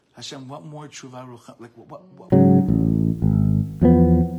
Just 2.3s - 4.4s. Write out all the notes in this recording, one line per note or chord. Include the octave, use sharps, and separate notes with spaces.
G#2 C#3 F#3
A1
G#1
E2 F3 F#3 B3